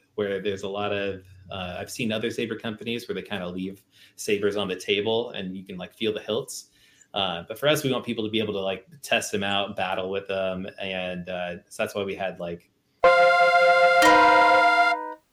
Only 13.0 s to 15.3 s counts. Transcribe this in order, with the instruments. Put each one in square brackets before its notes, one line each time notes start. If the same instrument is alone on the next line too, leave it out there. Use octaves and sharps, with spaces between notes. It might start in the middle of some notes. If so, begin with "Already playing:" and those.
[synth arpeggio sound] C5 [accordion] F5
[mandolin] D#4 B4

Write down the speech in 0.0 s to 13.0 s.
where there's a lot of uh, i've seen other saber companies where they kind of leave sabers on the table and you can like feel the hilts uh, but for us, we want people to be able to like test them out, battle with them, and uh, so that's why we had like